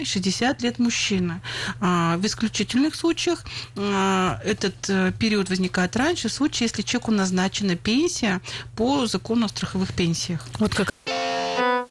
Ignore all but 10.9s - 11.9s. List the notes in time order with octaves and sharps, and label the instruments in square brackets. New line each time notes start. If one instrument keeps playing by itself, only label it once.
[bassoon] C4 [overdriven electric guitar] A4 F5
[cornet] B3 [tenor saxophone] B4